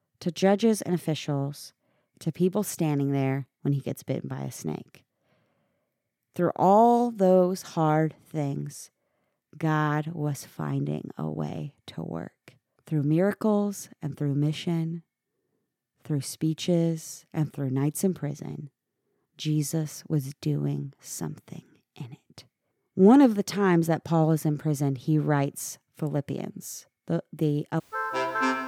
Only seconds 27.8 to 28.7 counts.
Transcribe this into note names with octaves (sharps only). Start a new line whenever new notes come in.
A4 C5
C3 E4
A4 C5
C3